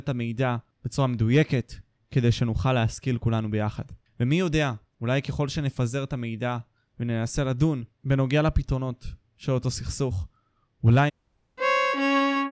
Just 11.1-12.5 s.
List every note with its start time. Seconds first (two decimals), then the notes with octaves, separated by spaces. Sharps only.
11.59 C5 C#5
11.96 C#4 C#5